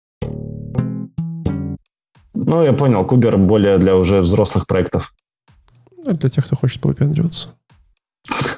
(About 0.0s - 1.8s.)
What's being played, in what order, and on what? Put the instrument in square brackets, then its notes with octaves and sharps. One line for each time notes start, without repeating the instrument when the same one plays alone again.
[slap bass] D1
B2 E3 G#3 C4
E3
F2 D3 G3 C#4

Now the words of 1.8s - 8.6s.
Ну, я понял, Кубер более для уже взрослых проектов. Ну, для тех, кто хочет повыпендриваться.